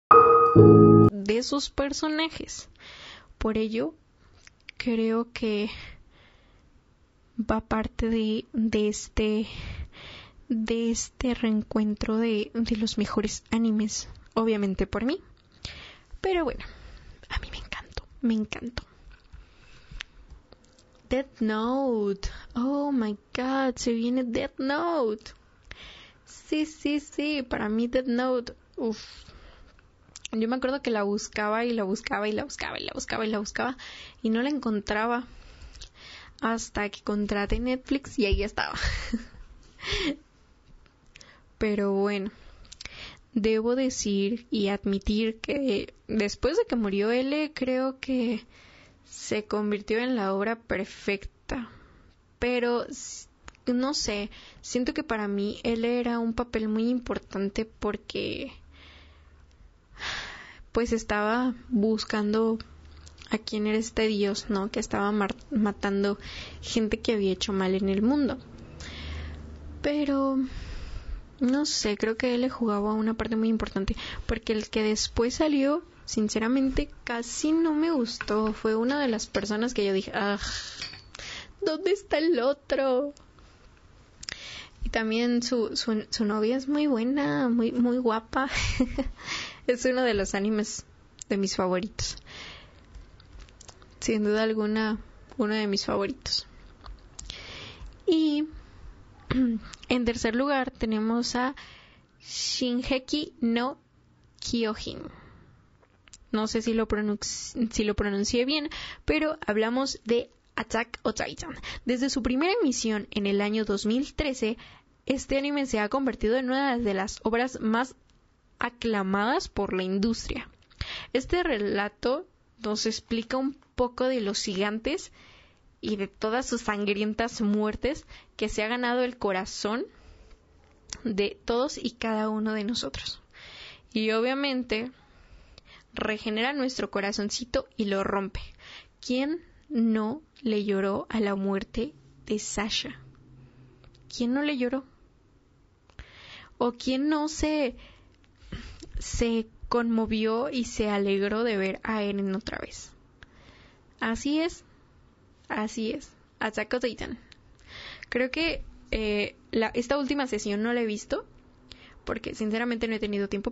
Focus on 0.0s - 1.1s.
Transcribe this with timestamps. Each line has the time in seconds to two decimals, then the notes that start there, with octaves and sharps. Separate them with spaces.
0.11 A#4 D#6
0.55 A1 G#4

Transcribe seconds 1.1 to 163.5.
de sus personajes. Por ello, creo que va parte de, de este de este reencuentro de, de los mejores animes, obviamente por mí. Pero bueno, a mí me encantó, me encantó. Death Note. Oh my god, se viene Death Note. Sí, sí, sí, para mí Death Note. Uf. Yo me acuerdo que la buscaba y la buscaba y la buscaba y la buscaba y la buscaba y no la encontraba hasta que contraté Netflix y ahí estaba. Pero bueno, debo decir y admitir que después de que murió L, creo que se convirtió en la obra perfecta. Pero no sé, siento que para mí él era un papel muy importante porque pues estaba buscando a quién era este dios, ¿no? Que estaba matando gente que había hecho mal en el mundo. Pero no sé, creo que él le jugaba una parte muy importante, porque el que después salió, sinceramente, casi no me gustó. Fue una de las personas que yo dije, ah, ¿dónde está el otro? Y también su, su, su novia es muy buena, muy, muy guapa. es uno de los animes de mis favoritos. Sin duda alguna, uno de mis favoritos. Y en tercer lugar tenemos a Shinheki no Kyojin. No sé si lo, si lo pronuncié bien, pero hablamos de Attack on Titan. Desde su primera emisión en el año 2013, este anime se ha convertido en una de las obras más aclamadas por la industria. Este relato nos explica un poco de los gigantes y de todas sus sangrientas muertes que se ha ganado el corazón de todos y cada uno de nosotros. Y obviamente regenera nuestro corazoncito y lo rompe. ¿Quién no le lloró a la muerte de Sasha? ¿Quién no le lloró? ¿O quién no se se conmovió y se alegró de ver a Eren otra vez? Así es, Así es, Attack on Titan. Creo que eh, esta última sesión no la he visto porque sinceramente no he tenido tiempo,